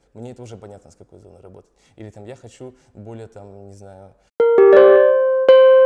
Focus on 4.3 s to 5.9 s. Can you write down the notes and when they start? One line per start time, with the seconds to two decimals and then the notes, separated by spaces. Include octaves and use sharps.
4.40 A#4
4.58 G4
4.73 D5
4.77 C5
5.49 C5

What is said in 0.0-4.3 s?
Мне это уже понятно, с какой зоны работать. Или там, я хочу более там, не знаю,